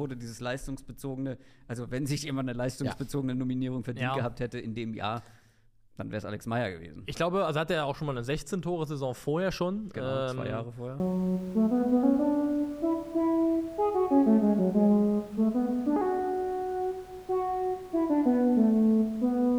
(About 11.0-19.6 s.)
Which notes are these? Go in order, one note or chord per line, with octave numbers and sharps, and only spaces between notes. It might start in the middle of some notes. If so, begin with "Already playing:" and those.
Already playing: F#3
A3
B3
B3
C#4
D4
E4
E4
G#4
F#4
C#4
A3
G#3
F#3
G#3
A3
B3
D4
G#4
F#4
F#4
E4
D4
B3
A3
B3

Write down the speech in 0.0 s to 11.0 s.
wurde, dieses leistungsbezogene. Also, wenn sich jemand eine leistungsbezogene Nominierung verdient Ja. gehabt hätte in dem Jahr, dann wäre es Alex Meyer gewesen. Ich glaube, also hat er auch schon mal eine 16-Tore-Saison vorher schon. Ähm, Genau, zwei Jahre vorher.